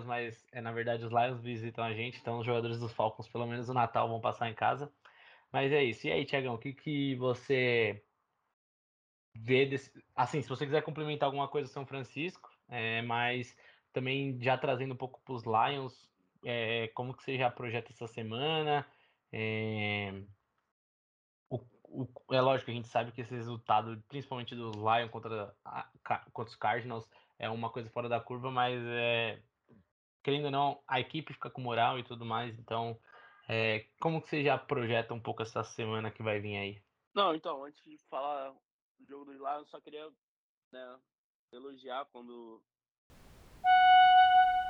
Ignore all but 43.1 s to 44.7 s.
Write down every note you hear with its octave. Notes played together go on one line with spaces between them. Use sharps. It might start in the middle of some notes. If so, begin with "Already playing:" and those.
F#5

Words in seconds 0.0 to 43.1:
mas é, na verdade os Lions visitam a gente, então os jogadores dos Falcons, pelo menos no Natal, vão passar em casa. Mas é isso. E aí, Tiagão, o que, que você vê desse. Assim, se você quiser complementar alguma coisa São Francisco, é, mas também já trazendo um pouco para os Lions, é, como que você já projeta essa semana? É, o, o, é lógico a gente sabe que esse resultado, principalmente do Lions contra, contra os Cardinals, é uma coisa fora da curva, mas é, querendo ou não, a equipe fica com moral e tudo mais, então é, como que você já projeta um pouco essa semana que vai vir aí? Não, então, antes de falar do jogo dos Lions, só queria né, elogiar quando,